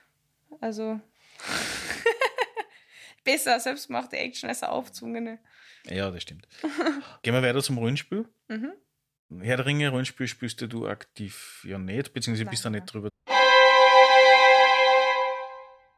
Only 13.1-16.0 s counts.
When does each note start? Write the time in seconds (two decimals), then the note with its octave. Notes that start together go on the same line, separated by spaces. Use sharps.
13.29 C5 G5 G#5 B5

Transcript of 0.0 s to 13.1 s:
Also besser selbstgemachte Action als eine aufzwungene. Ja, das stimmt. Gehen wir weiter zum Rollenspiel. Mhm. Herr der Ringe Rollenspiel spielst du aktiv ja nicht, beziehungsweise Nein, bist du nicht drüber